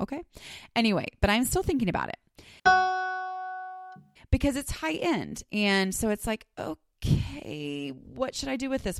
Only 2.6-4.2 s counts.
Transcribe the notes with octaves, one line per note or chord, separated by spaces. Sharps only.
F#4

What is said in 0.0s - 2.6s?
Okay. Anyway, but I'm still thinking about it